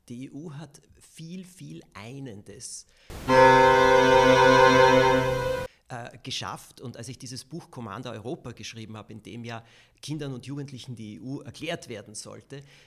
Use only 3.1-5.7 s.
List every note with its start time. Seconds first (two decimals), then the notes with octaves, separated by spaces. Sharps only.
3.28 C3 B4 C5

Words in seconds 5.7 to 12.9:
äh, geschafft. Und als ich dieses Buch Commander Europa geschrieben habe, in dem ja Kindern und Jugendlichen die EU erklärt werden sollte,